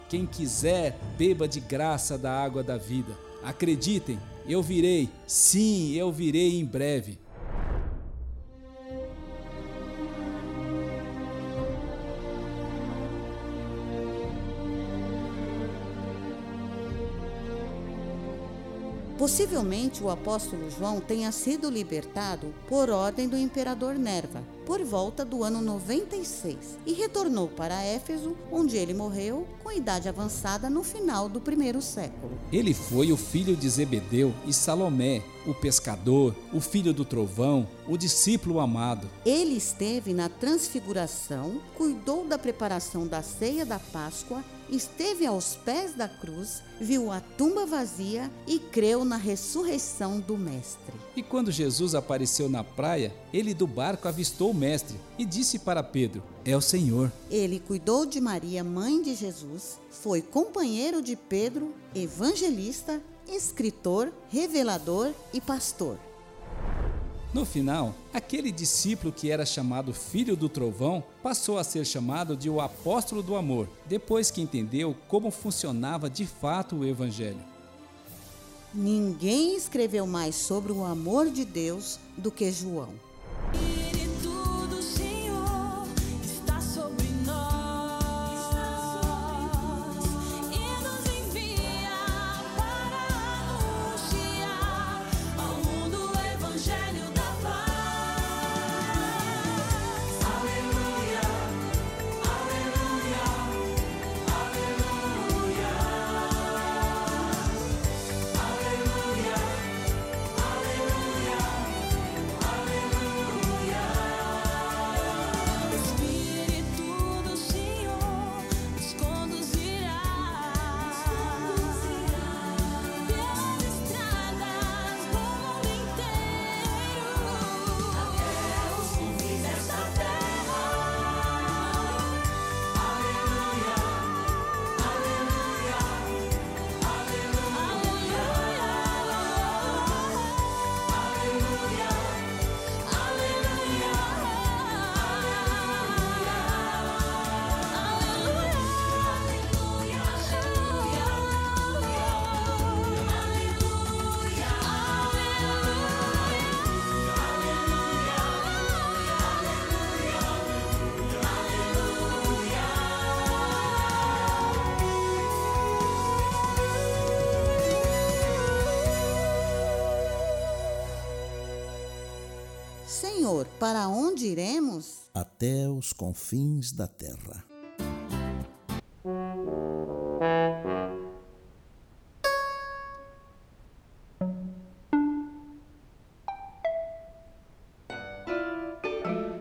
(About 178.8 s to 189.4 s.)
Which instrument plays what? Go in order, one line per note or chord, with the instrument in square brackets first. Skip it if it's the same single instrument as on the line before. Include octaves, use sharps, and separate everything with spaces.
[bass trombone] F#3
D#2
D2
E3
F#2
[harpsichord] C#5
[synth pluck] F#3
D4
G5
E5
[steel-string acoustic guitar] G2 F#5
E4 F4 D5
[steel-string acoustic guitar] D4 G4 A4 [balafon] F#4
[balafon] F3 G#3 F4 [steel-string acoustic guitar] A3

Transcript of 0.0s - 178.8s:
Quem quiser, beba de graça da água da vida. Acreditem, eu virei. Sim, eu virei em breve. Possivelmente o apóstolo João tenha sido libertado por ordem do imperador Nerva, por volta do ano 96, e retornou para Éfeso, onde ele morreu com idade avançada no final do primeiro século. Ele foi o filho de Zebedeu e Salomé, o pescador, o filho do trovão, o discípulo amado. Ele esteve na transfiguração, cuidou da preparação da ceia da Páscoa, esteve aos pés da cruz, viu a tumba vazia e creu na ressurreição do Mestre. E quando Jesus apareceu na praia, ele do barco avistou o Mestre e disse para Pedro: É o Senhor. Ele cuidou de Maria, mãe de Jesus, foi companheiro de Pedro, evangelista, escritor, revelador e pastor. No final, aquele discípulo que era chamado filho do trovão passou a ser chamado de o apóstolo do amor, depois que entendeu como funcionava de fato o evangelho. Ninguém escreveu mais sobre o amor de Deus do que João. Confins da terra.